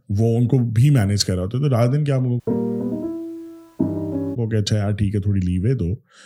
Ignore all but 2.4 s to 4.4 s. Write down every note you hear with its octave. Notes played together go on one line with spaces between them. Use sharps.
A#2 G3 A#3
B3
D#4
E4
G2 E3 G3 D#4
D#4
C#4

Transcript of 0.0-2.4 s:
وہ ان کو بھی مینیج کر رہا ہوتا ہے۔ تو رات دن کیا آپ ان